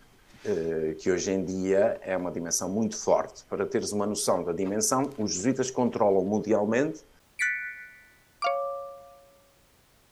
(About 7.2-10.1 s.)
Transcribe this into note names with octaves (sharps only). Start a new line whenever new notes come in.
F#6 A6 B6 C#7 D7
C#5 F5 D6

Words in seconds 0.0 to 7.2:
eh, que hoje em dia é uma dimensão muito forte. Para teres uma noção da dimensão, os jesuítas controlam mundialmente